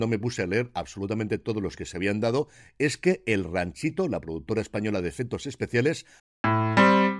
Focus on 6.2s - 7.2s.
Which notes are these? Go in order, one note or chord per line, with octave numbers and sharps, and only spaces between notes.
A2
G3 C4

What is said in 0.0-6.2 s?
no me puse a leer absolutamente todos los que se habían dado, es que El Ranchito, la productora española de efectos especiales,